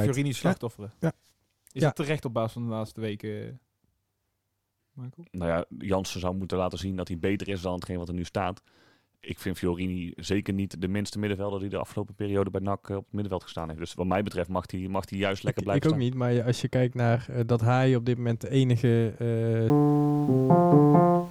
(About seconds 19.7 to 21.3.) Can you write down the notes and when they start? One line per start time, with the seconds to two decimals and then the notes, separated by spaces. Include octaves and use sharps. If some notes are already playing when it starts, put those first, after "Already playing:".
Already playing: D3
20.28 C3
20.50 F3
20.72 D3
20.94 F3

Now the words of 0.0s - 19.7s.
Fiorini slachtofferen. Ja. Is Ja. dat terecht op basis van de laatste weken, Michael? Nou ja, Jansen zou moeten laten zien dat hij beter is dan hetgeen wat er nu staat. Ik vind Fiorini zeker niet de minste middenvelder die de afgelopen periode bij NAC eh, op het middenveld gestaan heeft. Dus wat mij betreft mag hij, mag hij juist lekker ik, blijven ik ook staan. niet, maar als je kijkt naar eh, dat Haaien op dit moment de enige eh,